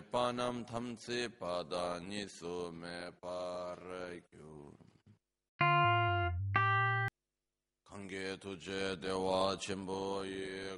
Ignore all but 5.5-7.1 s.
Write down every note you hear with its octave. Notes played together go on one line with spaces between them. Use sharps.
D3 F4
A2
G2
F2
G2
A2 G4
A#2